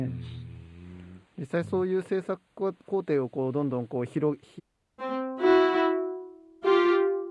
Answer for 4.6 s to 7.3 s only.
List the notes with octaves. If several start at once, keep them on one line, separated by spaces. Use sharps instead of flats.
C4
E4 F#4
F4 G4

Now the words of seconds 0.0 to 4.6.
うん実際そういう制作工程をこうどんどんこう広